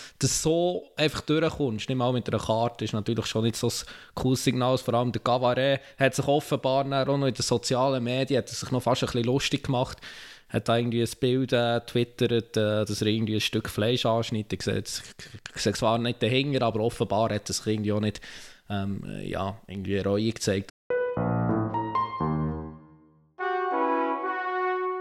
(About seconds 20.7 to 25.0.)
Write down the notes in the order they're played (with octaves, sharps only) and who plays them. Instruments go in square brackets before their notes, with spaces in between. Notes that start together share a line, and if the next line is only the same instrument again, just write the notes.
[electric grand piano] B4
A#1
A2
A#5
C6
D#2
[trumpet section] F#4 G4 F#5
C#4 E4 F#4 B4
F#4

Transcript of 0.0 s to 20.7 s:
dass so einfach durchkommst, nicht mal mit einer Karte, ist natürlich schon nicht so ein cooles Signal. Vor allem der Gavaret hat sich offenbar auch noch in den sozialen Medien, hat sich noch fast ein bisschen lustig gemacht, hat da irgendwie ein Bild äh, twittert, äh, dass er irgendwie ein Stück Fleisch anschneidet. Ich sehe zwar nicht dahinter, aber offenbar hat sich irgendwie auch nicht ähm, äh, ja, irgendwie Reue gezeigt.